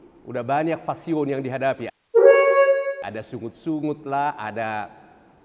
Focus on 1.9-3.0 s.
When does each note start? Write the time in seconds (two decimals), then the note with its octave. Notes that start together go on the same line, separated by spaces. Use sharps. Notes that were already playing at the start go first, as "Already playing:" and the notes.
2.14 A#4
2.19 G4
2.24 C#5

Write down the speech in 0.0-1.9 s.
udah banyak pasion yang dihadapi.